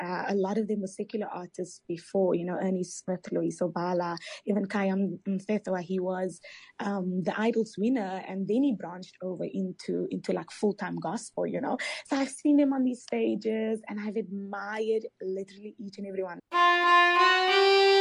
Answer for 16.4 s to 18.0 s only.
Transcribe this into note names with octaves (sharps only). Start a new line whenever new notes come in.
F4
F4
F#4
G4